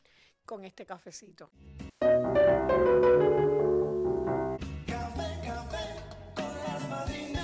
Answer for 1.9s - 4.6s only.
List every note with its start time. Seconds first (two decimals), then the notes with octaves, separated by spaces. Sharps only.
2.01 B2 D#5
2.24 C2
2.35 D5
2.47 C2
2.69 D2 C5
2.86 B4
2.92 D2
3.03 B4
3.14 D3
3.20 G#4
3.37 D3 G#4
3.59 D2
3.82 D2
4.05 C2
4.27 C2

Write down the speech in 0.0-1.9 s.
con este cafecito.